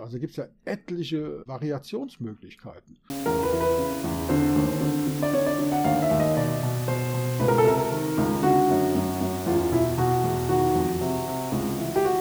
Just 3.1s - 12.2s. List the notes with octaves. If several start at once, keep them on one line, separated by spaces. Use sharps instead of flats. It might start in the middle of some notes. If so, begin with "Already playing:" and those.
Already playing: C#3
E2 A#4
B4
E3
B4
C#3
E2
D3 C5
D#2
D3
D3
D5
D3 C#5
D5
D3
F#5
D#2 F5
E5
D#2
D#5
B2 D5
B2
B2 C5
B2
C#2 B4
A#4
A4
C3 A#4
D#3
C#2
D3 F#4
F#2
F#2
F#2
E2 F4
F4
B2 E4
B2 F#4
E2
D#3 F#4
F2
C3
C3
C#2
E3
G4
F#4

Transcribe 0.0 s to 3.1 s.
Also gibt es ja etliche Variationsmöglichkeiten.